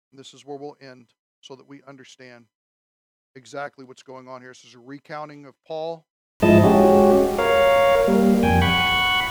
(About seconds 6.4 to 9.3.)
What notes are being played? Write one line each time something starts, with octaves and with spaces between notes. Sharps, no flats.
G#2 F3 G#3 E4 D#5 A5
G#3 C#4 F#4 G4
A#4 C#5 F5
G3 A#3
F2 G5 G#5
F#5 B5 C#6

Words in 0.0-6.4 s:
This is where we'll end so that we understand exactly what's going on here. This is a recounting of Paul,